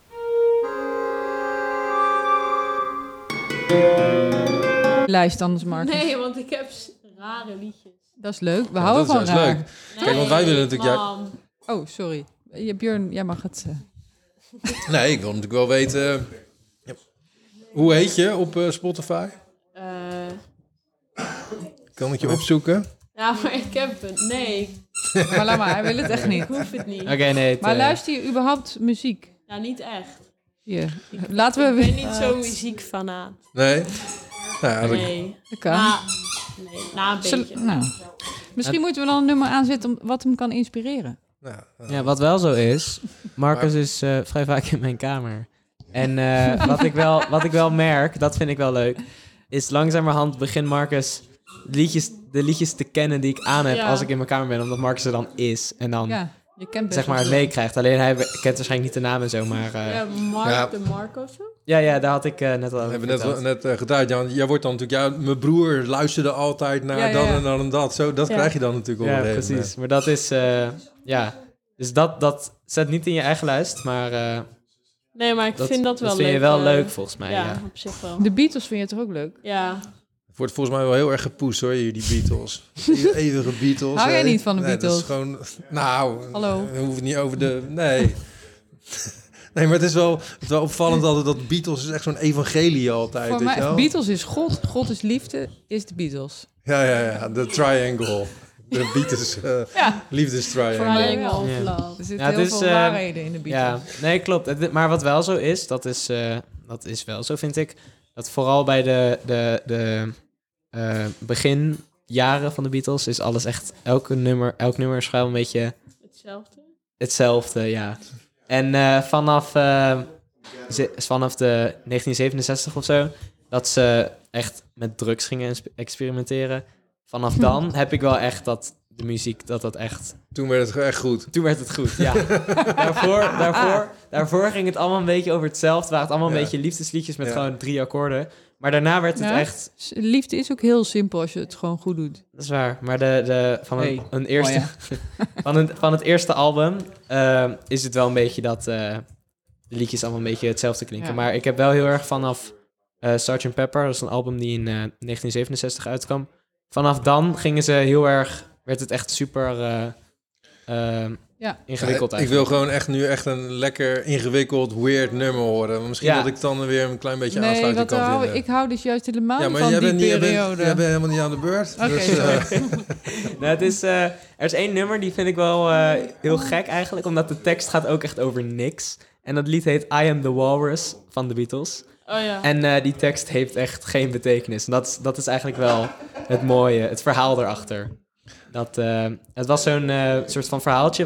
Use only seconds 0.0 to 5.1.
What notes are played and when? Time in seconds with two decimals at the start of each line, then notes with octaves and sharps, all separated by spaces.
0.11 A#4
0.63 C#4 G#4 C5
1.02 G4
1.92 D6
3.30 C#6
3.50 B4
3.69 F3
3.98 B2
4.32 C#4
4.47 D6
4.63 C5
4.84 C#4